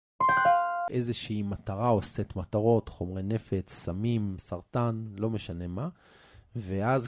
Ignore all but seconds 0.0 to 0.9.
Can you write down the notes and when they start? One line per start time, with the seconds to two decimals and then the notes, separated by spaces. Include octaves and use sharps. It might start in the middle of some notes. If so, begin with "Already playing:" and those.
0.20 C6
0.29 G5
0.37 F#6
0.45 F5